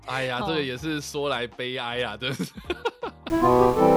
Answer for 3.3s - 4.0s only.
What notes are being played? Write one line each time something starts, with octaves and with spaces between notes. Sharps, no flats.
E4
B2 B3 F4
G4
E3 G3 C4 A4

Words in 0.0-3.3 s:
哎呀，这个也是说来悲哀啊，真是。